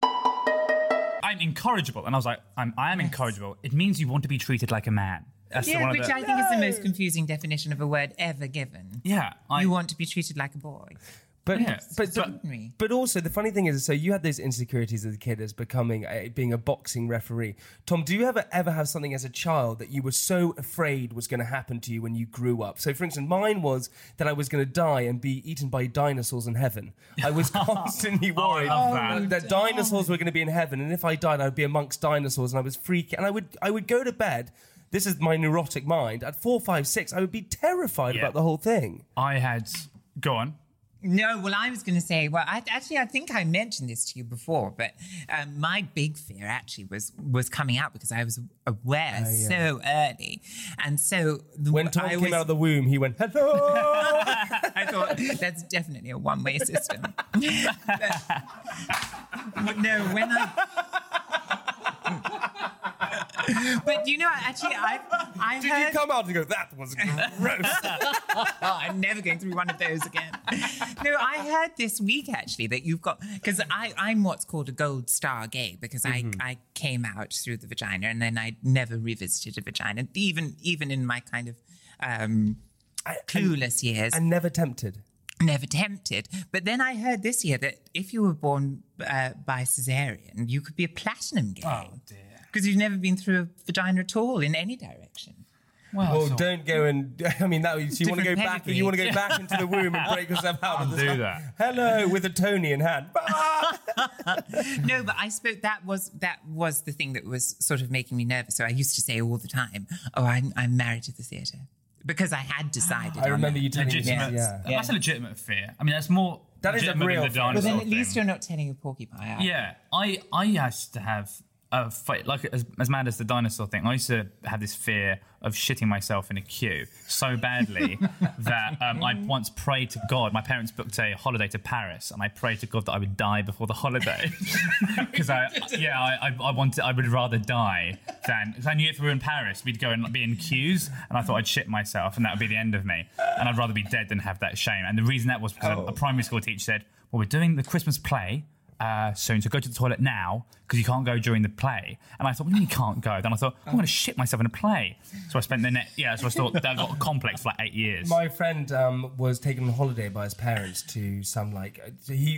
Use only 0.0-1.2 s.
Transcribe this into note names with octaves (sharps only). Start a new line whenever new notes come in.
B5
B5
D#5
D#5
E5